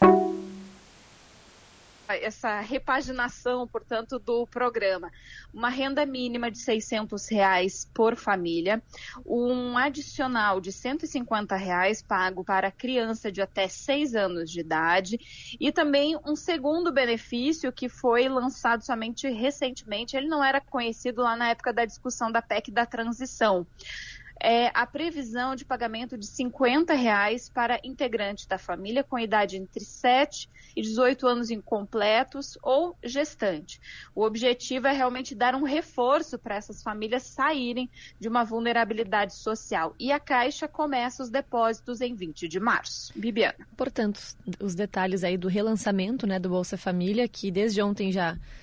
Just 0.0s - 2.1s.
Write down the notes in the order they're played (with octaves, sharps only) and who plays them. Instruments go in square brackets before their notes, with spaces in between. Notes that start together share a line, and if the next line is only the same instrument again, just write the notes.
[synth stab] G3 E4 F#4